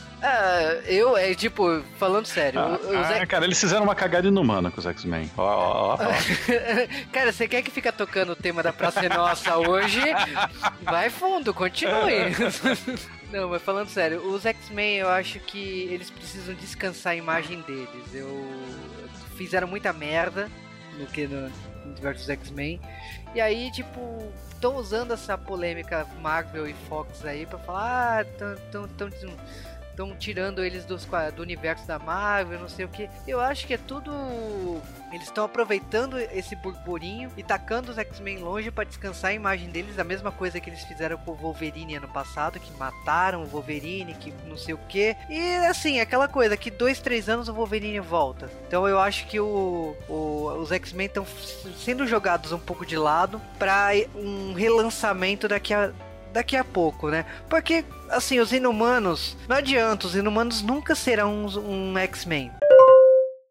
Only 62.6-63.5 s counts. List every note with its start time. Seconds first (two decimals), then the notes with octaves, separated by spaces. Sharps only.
62.62 D5
62.70 C5
62.79 C6
62.88 C5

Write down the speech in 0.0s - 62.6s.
Ah, eu, é tipo, falando sério. Ah, ah, Cara, eles fizeram uma cagada inumana com os X-Men. Ó, ó, ó, Cara, você quer que fica tocando o tema da Praça é Nossa hoje? Vai fundo, continue. Não, mas falando sério, os X-Men eu acho que eles precisam descansar a imagem deles. Eu fizeram muita merda no que no, no diversos X-Men. E aí, tipo, estão usando essa polêmica Marvel e Fox aí pra falar, ah, tão, tão, tão estão tirando eles dos, do universo da Marvel, não sei o que. Eu acho que é tudo. Eles estão aproveitando esse burburinho e tacando os X-Men longe pra descansar a imagem deles, a mesma coisa que eles fizeram com o Wolverine ano passado, que mataram o Wolverine, que não sei o que. E assim, aquela coisa que dois, três anos o Wolverine volta. Então eu acho que o, o- os X-Men estão sendo jogados um pouco de lado pra um relançamento daqui a daqui a pouco, né? Porque, assim, os inumanos, não adianta, os inumanos nunca serão um, um X-Men.